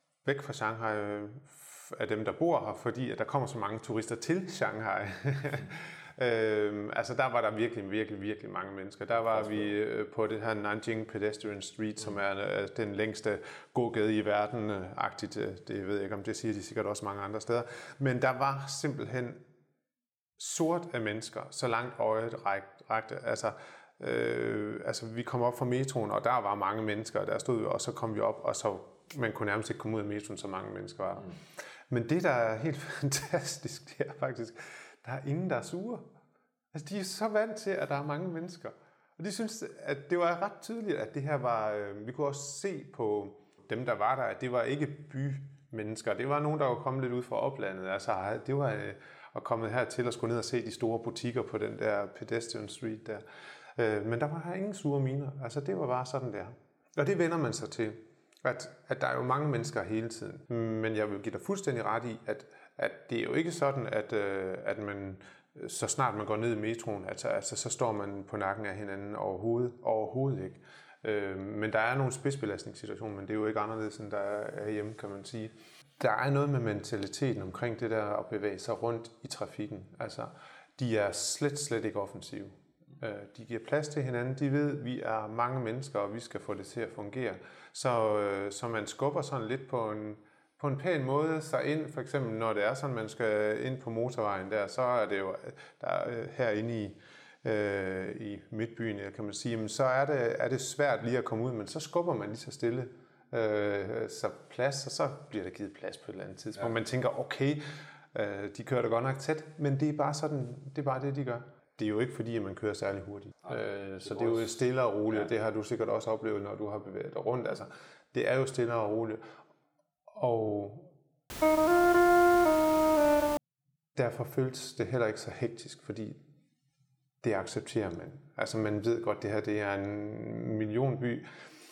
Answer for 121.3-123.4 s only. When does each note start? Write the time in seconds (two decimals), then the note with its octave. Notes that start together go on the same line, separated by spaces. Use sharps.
121.42 D#4
121.57 D#4
121.68 F4
121.94 F4
122.46 D#4
122.97 D4
123.22 D4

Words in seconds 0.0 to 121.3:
væk fra Shanghai øh, af dem, der bor her, fordi at der kommer så mange turister til Shanghai. øhm, altså der var der virkelig, virkelig, virkelig mange mennesker. Der var vi øh, på det her Nanjing Pedestrian Street, som er øh, den længste gågade i verden, øh, agtigt. Øh, det ved jeg ikke, om det siger de sikkert også mange andre steder. Men der var simpelthen sort af mennesker, så langt øjet rækte. Altså, øh, altså vi kom op fra metroen, og der var mange mennesker, der stod vi, og så kom vi op, og så man kunne nærmest ikke komme ud af metroen, så mange mennesker var der. Mm. Men det, der er helt fantastisk, det er faktisk, der er ingen, der er sure. Altså, de er så vant til, at der er mange mennesker. Og de synes, at det var ret tydeligt, at det her var... Øh, vi kunne også se på dem, der var der, at det var ikke bymennesker. Det var nogen, der var kommet lidt ud fra oplandet. Altså, det var øh, og kommet hertil og skulle ned og se de store butikker på den der pedestrian street der. Øh, men der var ingen sure miner. Altså, det var bare sådan der. Og det vender man sig til at, at der er jo mange mennesker hele tiden. Men jeg vil give dig fuldstændig ret i, at, at det er jo ikke sådan, at, øh, at man så snart man går ned i metroen, altså, altså så står man på nakken af hinanden overhovedet, overhovedet ikke. Øh, men der er nogle spidsbelastningssituationer, men det er jo ikke anderledes, end der er hjemme, kan man sige. Der er noget med mentaliteten omkring det der at bevæge sig rundt i trafikken. Altså, de er slet, slet ikke offensive. Øh, De giver plads til hinanden. De ved, at vi er mange mennesker, og vi skal få det til at fungere. Så, øh, så man skubber sådan lidt på en, på en pæn måde sig ind. For eksempel, når det er sådan, man skal ind på motorvejen der, så er det jo der øh, herinde i, øh, i midtbyen, kan man sige, men så er det, er det svært lige at komme ud, men så skubber man lige så stille øh, så plads, og så bliver der givet plads på et eller andet tidspunkt. Ja. Man tænker, okay, øh, de kører da godt nok tæt, men det er bare sådan, det er bare det, de gør. Det er jo ikke fordi, at man kører særlig hurtigt. Øh, så det er jo stille og roligt, og det har du sikkert også oplevet, når du har bevæget dig rundt. Altså, det er jo stille og roligt. Og